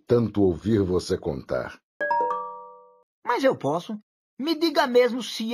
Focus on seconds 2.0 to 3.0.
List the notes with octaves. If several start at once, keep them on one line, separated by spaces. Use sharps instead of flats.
D5
A#5
B4
D6